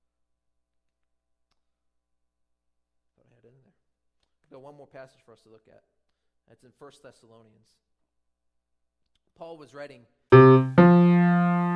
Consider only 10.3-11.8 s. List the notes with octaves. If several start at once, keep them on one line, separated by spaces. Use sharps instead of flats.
C3
F3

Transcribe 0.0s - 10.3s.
Thought I had it in there. Got one more passage for us to look at. That's in 1 Thessalonians. Paul was writing